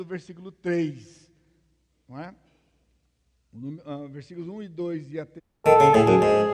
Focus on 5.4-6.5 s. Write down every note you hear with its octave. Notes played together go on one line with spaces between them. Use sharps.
D#3 A4
C#3
A2 G#4
F#2
G#2